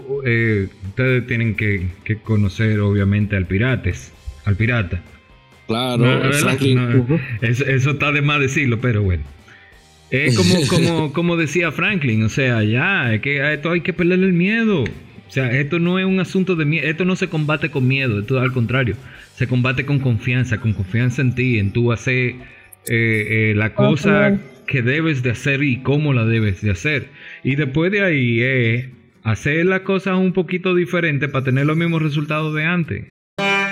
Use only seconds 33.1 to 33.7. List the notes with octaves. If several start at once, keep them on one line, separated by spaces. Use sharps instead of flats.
G3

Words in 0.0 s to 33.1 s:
eh, ustedes tienen que, que, conocer obviamente al pirates, al pirata. Claro, eso, eso, está de más decirlo, pero bueno. Es como, como, como decía Franklin, o sea, ya, es que a esto hay que perderle el miedo. O sea, esto no es un asunto de miedo, esto no se combate con miedo, esto al contrario, se combate con confianza, con confianza en ti, en tú hacer eh, eh, la cosa que debes de hacer y cómo la debes de hacer. Y después de ahí es hacer las cosas un poquito diferentes para tener los mismos resultados de antes.